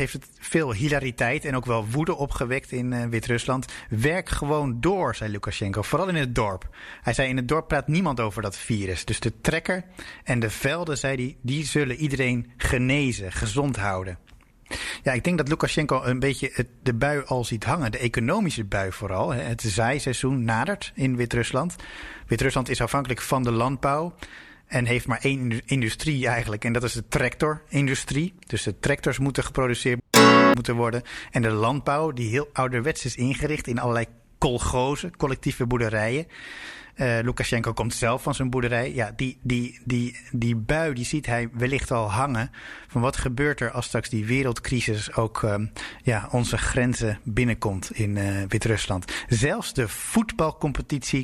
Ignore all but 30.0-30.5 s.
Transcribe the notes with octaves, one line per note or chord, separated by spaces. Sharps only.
B2 F#3 A3 C#4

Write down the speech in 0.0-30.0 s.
heeft veel hilariteit en ook wel woede opgewekt in uh, Wit-Rusland. Werk gewoon door, zei Lukashenko, vooral in het dorp. Hij zei: In het dorp praat niemand over dat virus. Dus de trekker en de velden, zei hij, die zullen iedereen genezen, gezond houden. Ja, ik denk dat Lukashenko een beetje de bui al ziet hangen. De economische bui vooral. Het zaaiseizoen nadert in Wit-Rusland. Wit-Rusland is afhankelijk van de landbouw. En heeft maar één industrie eigenlijk. En dat is de tractorindustrie. Dus de tractors moeten geproduceerd